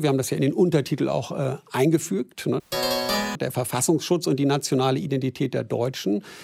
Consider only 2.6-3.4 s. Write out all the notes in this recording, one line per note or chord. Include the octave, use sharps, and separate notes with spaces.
B2 C#5
C5
C#5
G#3 B3 D5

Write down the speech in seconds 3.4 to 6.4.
Der Verfassungsschutz und die nationale Identität der Deutschen.